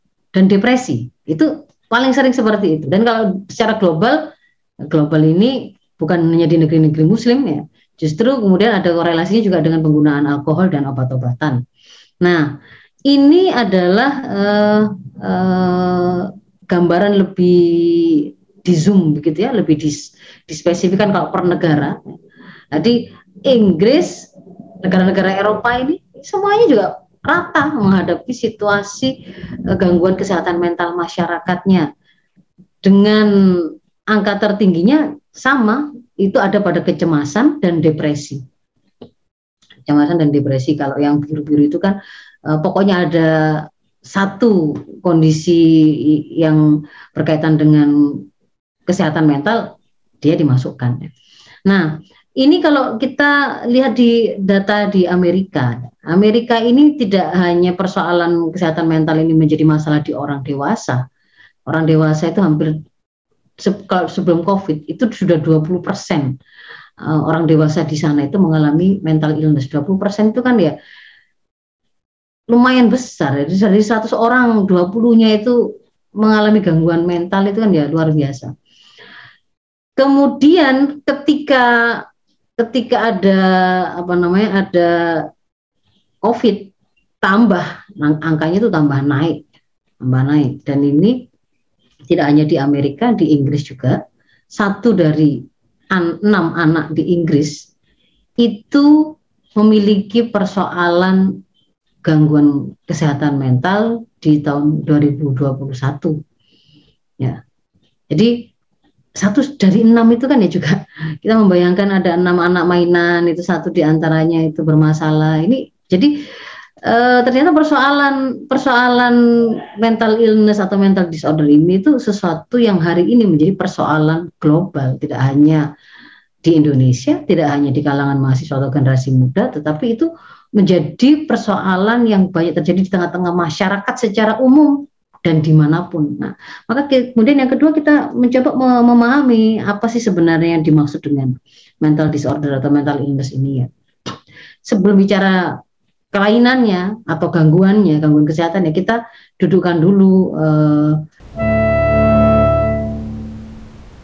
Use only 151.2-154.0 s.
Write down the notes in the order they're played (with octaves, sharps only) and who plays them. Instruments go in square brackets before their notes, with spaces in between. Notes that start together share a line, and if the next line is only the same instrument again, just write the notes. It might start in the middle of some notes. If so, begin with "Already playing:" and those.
[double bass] D2 A2 [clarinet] E5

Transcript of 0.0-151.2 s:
dan depresi itu paling sering seperti itu. Dan kalau secara global, global ini bukan hanya di negeri-negeri Muslim ya, justru kemudian ada korelasinya juga dengan penggunaan alkohol dan obat-obatan. Nah, ini adalah uh, uh, gambaran lebih di zoom begitu ya, lebih dis, dispesifikan kalau per negara. Jadi Inggris, negara-negara Eropa ini semuanya juga rata menghadapi situasi uh, gangguan kesehatan mental masyarakatnya dengan angka tertingginya sama itu ada pada kecemasan dan depresi. Kecemasan dan depresi kalau yang biru-biru itu kan uh, pokoknya ada satu kondisi yang berkaitan dengan kesehatan mental dia dimasukkan. Nah, ini kalau kita lihat di data di Amerika, Amerika ini tidak hanya persoalan kesehatan mental ini menjadi masalah di orang dewasa. Orang dewasa itu hampir sebelum COVID itu sudah 20 persen eh, orang dewasa di sana itu mengalami mental illness. 20 persen itu kan ya lumayan besar. Jadi dari 100 orang 20-nya itu mengalami gangguan mental itu kan ya luar biasa. Kemudian ketika ketika ada apa namanya ada COVID tambah angkanya itu tambah naik, tambah naik dan ini tidak hanya di Amerika, di Inggris juga satu dari an, enam anak di Inggris itu memiliki persoalan gangguan kesehatan mental di tahun 2021. Ya. Jadi satu dari enam itu kan ya juga. Kita membayangkan ada enam anak mainan itu satu di antaranya itu bermasalah. Ini jadi e, ternyata persoalan persoalan mental illness atau mental disorder ini itu sesuatu yang hari ini menjadi persoalan global, tidak hanya di Indonesia, tidak hanya di kalangan mahasiswa atau generasi muda, tetapi itu menjadi persoalan yang banyak terjadi di tengah-tengah masyarakat secara umum dan di mana pun. Nah, maka kemudian yang kedua kita mencoba memahami apa sih sebenarnya yang dimaksud dengan mental disorder atau mental illness ini ya. Sebelum bicara kelainannya atau gangguannya, gangguan kesehatan ya kita dudukkan dulu eh,